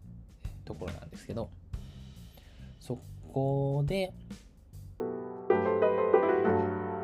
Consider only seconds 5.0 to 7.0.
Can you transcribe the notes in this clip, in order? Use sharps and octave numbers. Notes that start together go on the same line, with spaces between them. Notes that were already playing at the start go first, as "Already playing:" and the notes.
Already playing: B2 F#3 E4 F#4 G4 A4 B4
G2 F#3 A3 G4 B4
A4 C5
B4 D#5
A4 C5
G4 B4
E4
F#4
G2 F#3 A3 F#4 A4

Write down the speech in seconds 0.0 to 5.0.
ところなんですけど、そこで、